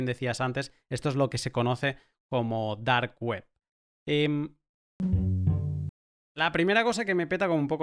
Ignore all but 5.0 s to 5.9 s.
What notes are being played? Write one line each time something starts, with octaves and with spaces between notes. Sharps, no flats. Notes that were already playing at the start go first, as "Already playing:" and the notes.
Already playing: F#3
F#2
D3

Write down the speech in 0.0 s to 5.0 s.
decías antes, esto es lo que se conoce como dark web. Em,